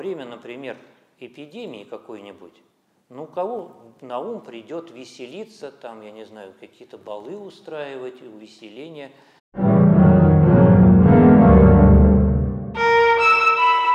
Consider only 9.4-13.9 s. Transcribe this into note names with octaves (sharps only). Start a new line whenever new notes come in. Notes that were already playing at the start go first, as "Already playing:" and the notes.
A2 C#3 E3 G3
F2 D#3 F#3
B1 F2 G#2 F#3 G#3 A#3
D3 E3 G#3 A#3 B3
D2 G2 D3 F#3 A3 A#3
G2 C3
A#4
E6
B5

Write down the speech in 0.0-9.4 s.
время, например, эпидемии какой-нибудь, ну, кого на ум придет веселиться, там, я не знаю, какие-то балы устраивать, увеселения,